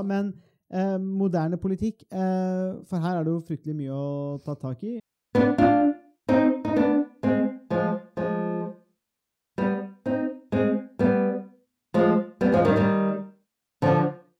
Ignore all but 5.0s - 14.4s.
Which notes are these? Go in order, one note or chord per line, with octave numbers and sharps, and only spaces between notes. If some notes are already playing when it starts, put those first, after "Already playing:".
B3 D4
D4 F4
C4 D#4
D#4
B3 D4
G#3 C4
F3 G#3
F3 G#3
G3 B3
C4 D#4
G#3 C4
G3 B3
F3 G#3
G3 B3
F3 G#3
D#3 G3
D#3 G3
D3 F3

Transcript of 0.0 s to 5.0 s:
Men eh, moderne politikk eh, For her er det jo fryktelig mye å ta tak i.